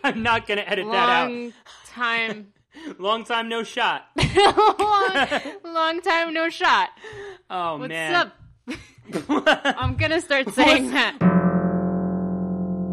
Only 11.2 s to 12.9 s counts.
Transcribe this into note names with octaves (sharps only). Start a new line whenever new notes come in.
F1 F#3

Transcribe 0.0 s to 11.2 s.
I'm not gonna edit that out. Long time. Long time no shot. long, long time no shot. Oh What's man. up? I'm gonna start saying that.